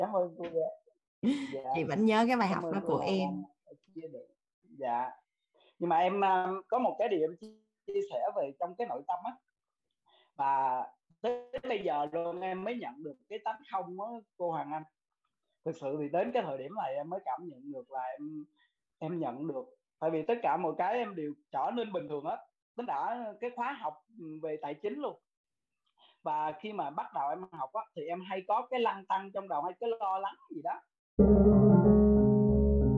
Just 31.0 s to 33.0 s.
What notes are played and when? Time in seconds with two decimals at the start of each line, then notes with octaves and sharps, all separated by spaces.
31.19 C#2 G3
31.28 G#3
31.36 G3
31.44 G#3
31.51 C3 G3
31.61 G#3
31.69 F3 G3
31.84 C#2 F#3 G#3
32.16 C3
32.49 C#2
32.81 C3